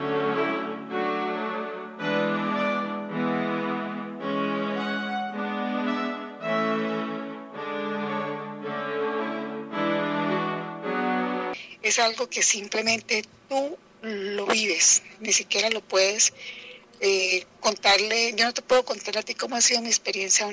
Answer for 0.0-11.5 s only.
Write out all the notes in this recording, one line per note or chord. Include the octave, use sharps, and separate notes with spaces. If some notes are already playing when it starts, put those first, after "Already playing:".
Already playing: D3 F#3 A3 C#4
E4
F#3 A3 D4 F#4
E3 G#3 B3 D4 B4
D5
E3 G#3 B3
E3 G#3 C#4
F#5
G#3 B3 D4
E5
E3 A3 C#4 E5
D3 G#3 D4
C#5
D3 A3 C#4 A4
E4
E3 G#3 D4 E4
F#4
F#3 B3 D4 G#4